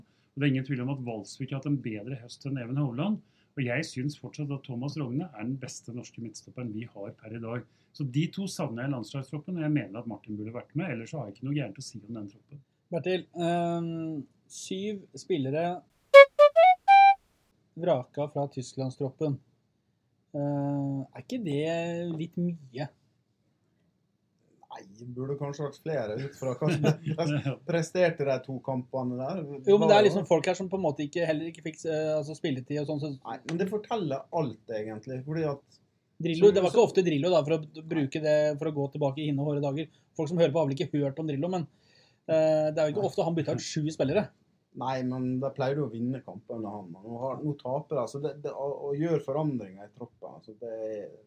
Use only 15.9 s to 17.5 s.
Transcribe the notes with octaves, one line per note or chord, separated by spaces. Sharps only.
C#5
D5
E5
F#5
G5